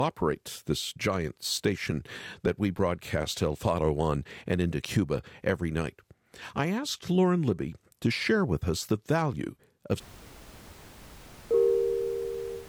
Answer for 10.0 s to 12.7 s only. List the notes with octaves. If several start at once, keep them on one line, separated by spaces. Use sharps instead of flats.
G4 A#4